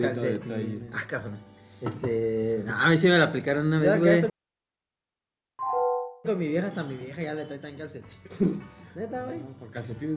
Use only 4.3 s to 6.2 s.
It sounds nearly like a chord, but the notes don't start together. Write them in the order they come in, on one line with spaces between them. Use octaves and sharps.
C6 G5 A5 F#5 B4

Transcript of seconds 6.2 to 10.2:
con mi vieja, hasta mi vieja ya le trae tan calcetines. Neta, güey. No, Por calcetines